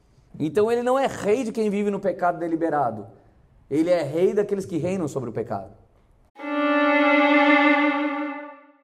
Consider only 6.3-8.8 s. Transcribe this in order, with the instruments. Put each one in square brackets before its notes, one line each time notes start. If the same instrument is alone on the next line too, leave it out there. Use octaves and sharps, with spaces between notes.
[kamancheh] C#4 D4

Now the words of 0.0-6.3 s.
Então ele não é rei de quem vive no pecado deliberado. Ele é rei daqueles que reinam sobre o pecado.